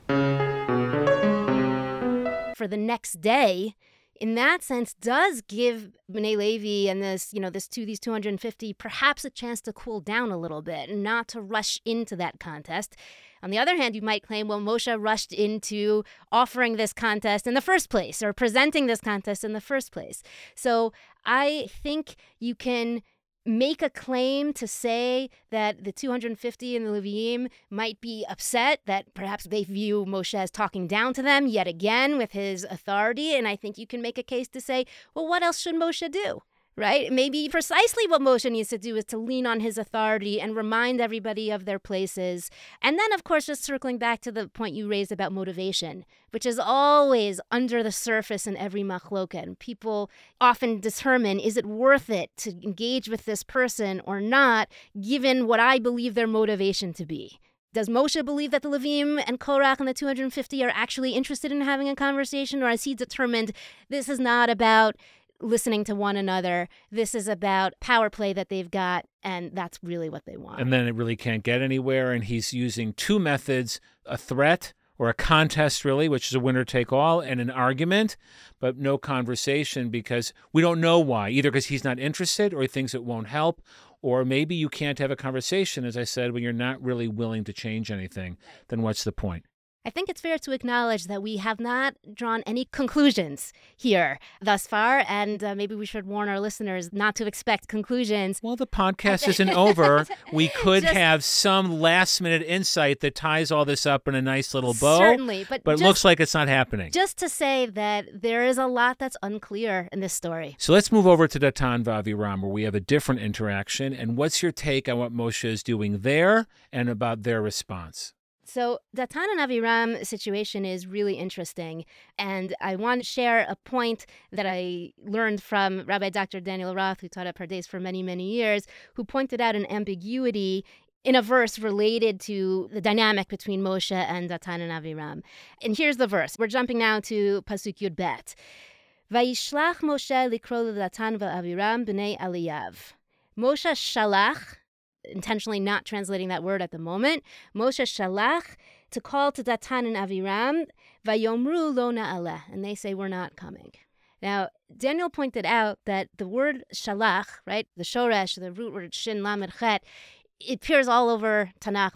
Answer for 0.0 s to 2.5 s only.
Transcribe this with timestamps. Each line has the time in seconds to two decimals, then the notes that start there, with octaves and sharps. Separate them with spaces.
0.09 C#3
0.40 G#4
0.68 B2
0.93 D3
1.07 C#5
1.23 G#3
1.48 C3
2.02 B3
2.26 E5